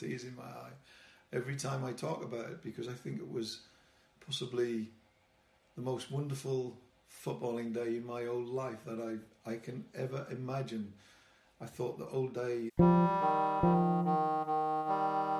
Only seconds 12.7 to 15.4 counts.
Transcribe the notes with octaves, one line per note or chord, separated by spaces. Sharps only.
F3 G3
D#3
D#3 F3
D#3
D#3
G3